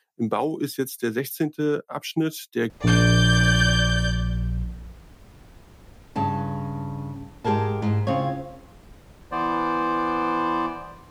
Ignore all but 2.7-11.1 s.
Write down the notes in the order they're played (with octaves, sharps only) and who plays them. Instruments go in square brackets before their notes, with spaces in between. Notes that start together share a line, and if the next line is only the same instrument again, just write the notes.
[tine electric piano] A#1 [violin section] D5 G6
[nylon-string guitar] G2 C#3 A5
G#2 G4 G#4 A#4 A5
G#2
C#3 C4 F4 C#5
[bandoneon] E3 B3 C5 D5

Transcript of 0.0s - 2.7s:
Im Bau ist jetzt der 16. Abschnitt, der